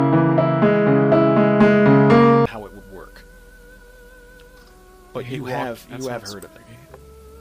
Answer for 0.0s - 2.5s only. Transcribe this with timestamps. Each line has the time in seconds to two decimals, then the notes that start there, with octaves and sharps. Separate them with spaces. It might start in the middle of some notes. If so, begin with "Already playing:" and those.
Already playing: C#3 A#3 E4
0.13 E3
0.38 E4
0.62 G#3
0.86 C#3
1.12 E4
1.36 G#3
1.60 G#3
1.86 C#3
2.10 A#3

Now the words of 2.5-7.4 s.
how it would work. But you have you have heard of it.